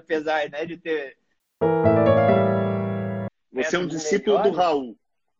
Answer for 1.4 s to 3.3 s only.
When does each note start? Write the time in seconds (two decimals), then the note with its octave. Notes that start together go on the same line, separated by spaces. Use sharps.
1.61 E3 A#4
1.84 A2 E5
1.96 D5
2.06 A2 C#5
2.17 F5
2.28 G3 E5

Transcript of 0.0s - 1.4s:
apesar né, de ter.